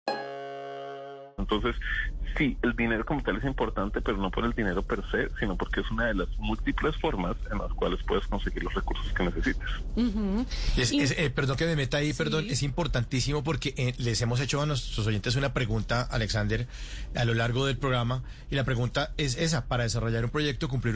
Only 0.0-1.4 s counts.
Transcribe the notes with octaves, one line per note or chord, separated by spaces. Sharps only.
C#3 G#5